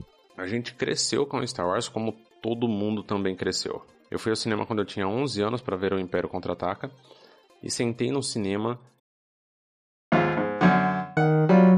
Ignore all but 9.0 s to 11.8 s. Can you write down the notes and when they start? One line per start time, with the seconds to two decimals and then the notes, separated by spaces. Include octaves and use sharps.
10.12 D#2 G#2 F4
10.37 G#2
10.61 F#2 D3
11.17 D#3 F#5
11.49 F#3 G3 F4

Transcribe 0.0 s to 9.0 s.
A gente cresceu com Star Wars como todo mundo também cresceu. Eu fui ao cinema quando eu tinha 11 anos para ver o Império Contra-Ataca e sentei no cinema